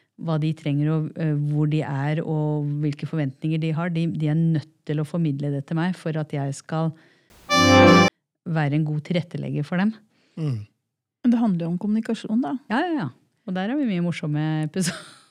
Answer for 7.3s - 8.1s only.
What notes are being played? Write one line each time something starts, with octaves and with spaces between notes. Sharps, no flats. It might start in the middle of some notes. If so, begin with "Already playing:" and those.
G2 F3 C4 D5
D5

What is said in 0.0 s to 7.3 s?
hva de trenger, og uh, hvor de er og hvilke forventninger de har. De, de, er nødt til å formidle det til meg for at jeg skal